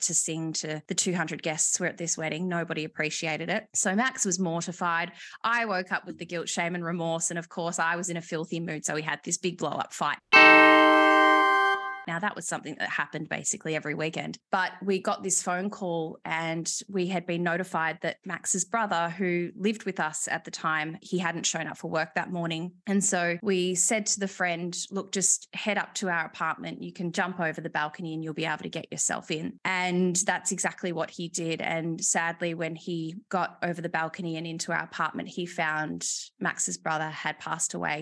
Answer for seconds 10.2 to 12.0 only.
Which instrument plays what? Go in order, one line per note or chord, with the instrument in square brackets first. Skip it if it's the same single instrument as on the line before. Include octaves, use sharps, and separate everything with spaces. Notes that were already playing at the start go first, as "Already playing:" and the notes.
[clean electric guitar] D#4 A4 [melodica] G4 C6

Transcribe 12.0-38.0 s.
Now, that was something that that happened basically every weekend. But we got this phone call and we had been notified that Max's brother, who lived with us at the time, he hadn't shown up for work that morning. And so we said to the friend, look, just head up to our apartment. You can jump over the balcony and you'll be able to get yourself in. And that's exactly what he did. And sadly, when he got over the balcony and into our apartment, he found Max's brother had passed away.